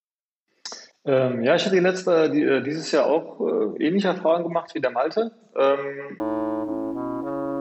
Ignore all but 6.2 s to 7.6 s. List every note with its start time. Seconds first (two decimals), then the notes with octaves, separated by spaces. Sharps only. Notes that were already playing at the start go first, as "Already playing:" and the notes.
Already playing: A2 D#4
6.66 A2 C#4 E4
6.94 B2
7.23 C#3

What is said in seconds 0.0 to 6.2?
Ähm, ja, ich hatte die letzte, die, äh, dieses Jahr auch äh, ähnliche Erfahrungen gemacht wie der Malte. Ähm,